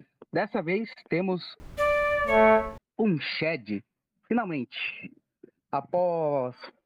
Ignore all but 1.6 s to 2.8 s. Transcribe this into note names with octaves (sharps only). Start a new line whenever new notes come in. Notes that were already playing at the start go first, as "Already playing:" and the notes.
D5
A3 C#5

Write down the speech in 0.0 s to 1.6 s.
dessa vez temos